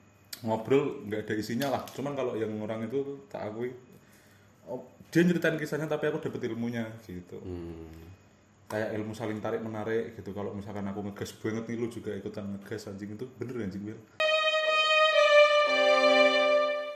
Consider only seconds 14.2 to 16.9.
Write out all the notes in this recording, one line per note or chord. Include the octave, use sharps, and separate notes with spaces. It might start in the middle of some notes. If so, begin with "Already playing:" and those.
Already playing: D#5
D#5
D5
C4 G4 D5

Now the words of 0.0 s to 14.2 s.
ngobrol nggak ada isinya lah cuman kalau yang orang itu tak akui oh, dia nyeritain kisahnya tapi aku dapet ilmunya gitu Hmm. Kayak ilmu saling tarik menarik gitu. Kalau misalkan aku ngegas banget nih lu juga ikutan ngegas anjing. Itu bener anjing Wil.